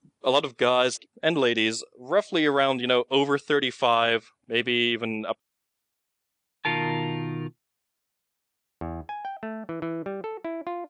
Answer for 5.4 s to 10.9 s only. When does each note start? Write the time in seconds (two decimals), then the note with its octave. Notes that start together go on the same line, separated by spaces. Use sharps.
6.65 B2 D#3 F4 A#4 A5
8.81 E2
9.09 G#5
9.25 G5
9.43 A3
9.69 E3
9.82 E3
10.06 G3
10.24 A4
10.45 E4
10.67 F4